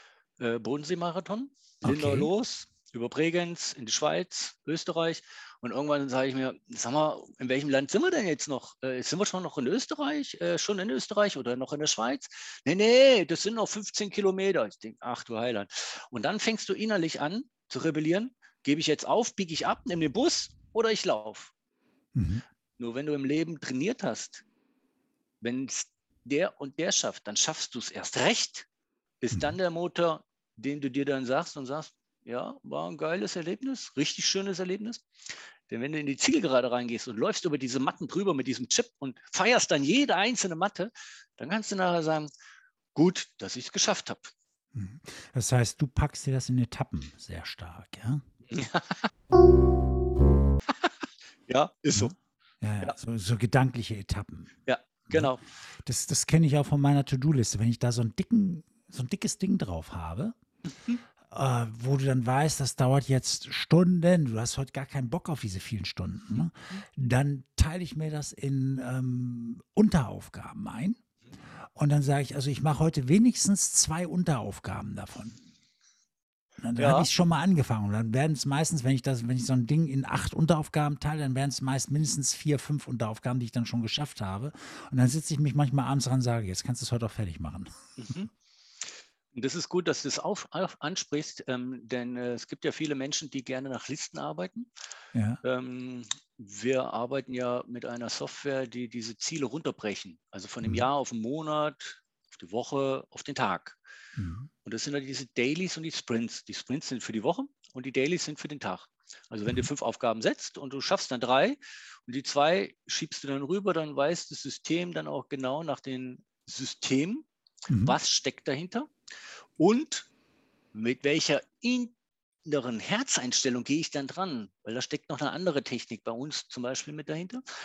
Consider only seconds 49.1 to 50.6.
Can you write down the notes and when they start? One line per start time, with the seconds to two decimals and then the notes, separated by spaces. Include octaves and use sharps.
49.32 C2 F4 F#4
50.17 C#2